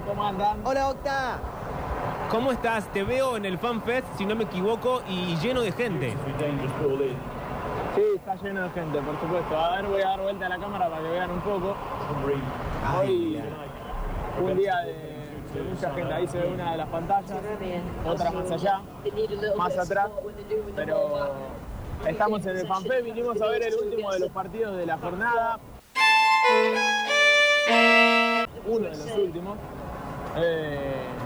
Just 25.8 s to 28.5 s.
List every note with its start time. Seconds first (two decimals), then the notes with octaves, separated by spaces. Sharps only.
25.95 A5 C6
26.45 A3 B4
26.74 G#5
27.07 D5
27.67 A#3 E5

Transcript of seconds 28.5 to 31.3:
uno de los últimos. Eh,